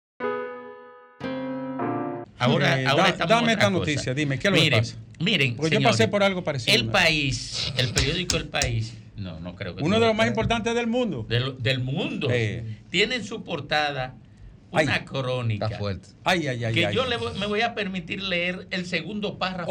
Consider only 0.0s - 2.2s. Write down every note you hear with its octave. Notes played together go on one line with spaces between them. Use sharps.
B3 G#4
C#3 C4
A#2 D3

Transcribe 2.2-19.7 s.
Ahora, Eh, ahora da- estamos dame esta cosa. noticia, dime, ¿qué es lo que pasa? Miren, Porque yo señores, pasé por algo parecido. El país, el periódico El País, no, no creo que Uno de lo los más importantes del mundo. Del, del mundo. Eh. Tiene en su portada una crónica. Ay, ay, ay. que ay. yo le voy- me voy a permitir leer el segundo párrafo.